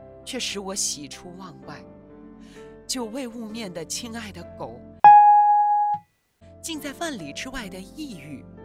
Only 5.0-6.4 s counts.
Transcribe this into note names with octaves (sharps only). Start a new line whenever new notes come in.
G#5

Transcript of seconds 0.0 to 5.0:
却使我喜出望外。久未晤面的亲爱的狗。